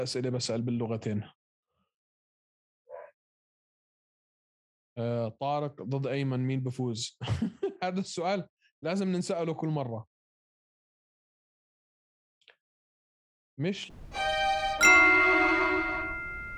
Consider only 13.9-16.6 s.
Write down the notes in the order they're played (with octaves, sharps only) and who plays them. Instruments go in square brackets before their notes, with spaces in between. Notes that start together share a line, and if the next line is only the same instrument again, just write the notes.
[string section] D#5 G5
[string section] D#4 E4 F#4 [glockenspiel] F6 C7 E7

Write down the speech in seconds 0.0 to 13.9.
أسئلة بسأل باللغتين. آه طارق ضد أيمن مين بفوز؟ هذا السؤال لازم ننسأله كل مرة. مش